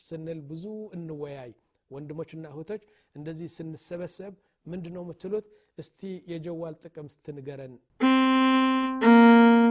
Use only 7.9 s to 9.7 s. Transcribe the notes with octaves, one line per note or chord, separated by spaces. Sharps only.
C4
A#3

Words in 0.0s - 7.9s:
ስንል ብዙ እንወያይ። ወንድሞችና እህቶች እንደዚህ ስንሰበሰብ ምንድ ነው የምትሉት? እስቲ የጀዋል ጥቅም ስትንገረን